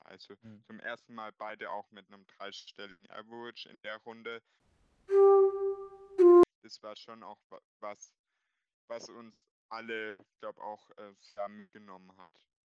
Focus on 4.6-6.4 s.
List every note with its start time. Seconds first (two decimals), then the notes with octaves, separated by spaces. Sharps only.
5.10 G4
6.18 F#4
6.22 F4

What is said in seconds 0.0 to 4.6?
Also mhm. zum ersten Mal beide auch mit einem dreistelligen Average in der Runde.